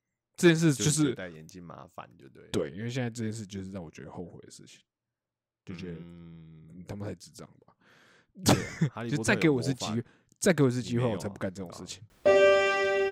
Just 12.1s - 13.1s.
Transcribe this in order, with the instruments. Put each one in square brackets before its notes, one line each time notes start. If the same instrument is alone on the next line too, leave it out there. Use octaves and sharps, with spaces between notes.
[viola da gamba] G4 [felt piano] D5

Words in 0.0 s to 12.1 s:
这件事就就是戴眼镜麻烦，就对了。对，因为现在这件事就是让我觉得后悔的事情，就觉得、他们太智障了吧。对啊 哈利波特就再给我一次机会，再给我一次机会，我才不干这种事情。